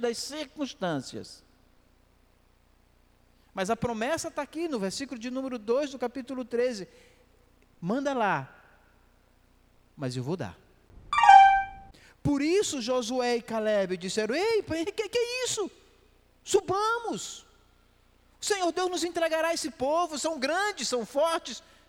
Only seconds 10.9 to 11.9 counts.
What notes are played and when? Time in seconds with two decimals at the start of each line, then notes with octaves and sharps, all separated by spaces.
11.13 D6
11.18 A#5
11.23 G#5
11.29 G5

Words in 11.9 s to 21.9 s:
Por isso Josué e Caleb disseram: Ei, o que, que é isso? Subamos. O Senhor Deus nos entregará esse povo, são grandes, são fortes,